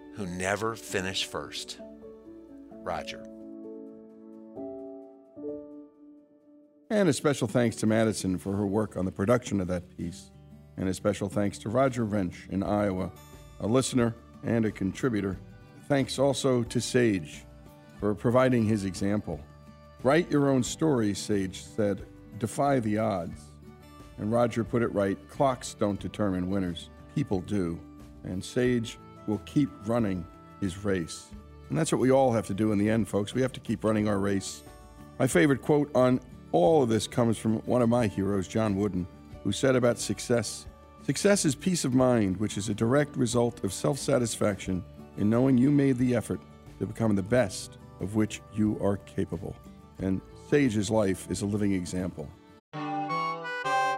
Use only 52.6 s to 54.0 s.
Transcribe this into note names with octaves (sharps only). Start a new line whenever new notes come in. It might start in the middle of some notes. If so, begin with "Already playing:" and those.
D3 G3 D4
E3 C#6
B4
C#3 G4 C5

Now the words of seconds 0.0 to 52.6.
who never finish first, Roger. And a special thanks to Madison for her work on the production of that piece. And a special thanks to Roger Wrench in Iowa, a listener and a contributor. Thanks also to Saje for providing his example. Write your own story, Saje said. Defy the odds. And Roger put it right clocks don't determine winners, people do. And Saje will keep running his race. And that's what we all have to do in the end, folks. We have to keep running our race. My favorite quote on all of this comes from one of my heroes, John Wooden, who said about success Success is peace of mind, which is a direct result of self satisfaction in knowing you made the effort to become the best of which you are capable. And Saje's life is a living example.